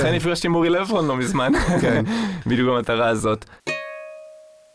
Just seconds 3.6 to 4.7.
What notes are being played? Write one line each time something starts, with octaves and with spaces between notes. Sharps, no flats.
C#5 D#5